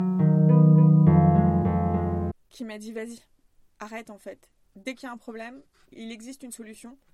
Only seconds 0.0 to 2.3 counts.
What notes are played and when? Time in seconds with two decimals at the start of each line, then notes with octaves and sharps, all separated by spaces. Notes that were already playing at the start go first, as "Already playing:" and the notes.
Already playing: F#3
0.19 D#3
0.49 B3
0.78 B3
1.06 F2
1.35 G#3
1.65 F2
1.94 G#3